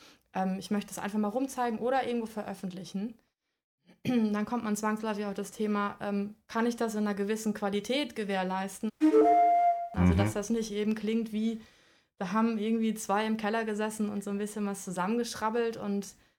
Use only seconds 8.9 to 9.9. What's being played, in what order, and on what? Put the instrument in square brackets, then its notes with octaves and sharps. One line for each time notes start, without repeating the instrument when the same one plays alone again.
[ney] D#4
A4
F5